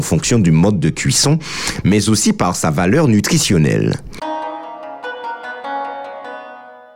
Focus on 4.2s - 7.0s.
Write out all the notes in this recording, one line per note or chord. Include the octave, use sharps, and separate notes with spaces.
C#3 D#4
E3
A#3
C#3
B2 B4
A#3 A#4
B2 B3
A#3 C#4
B2
G#3
B3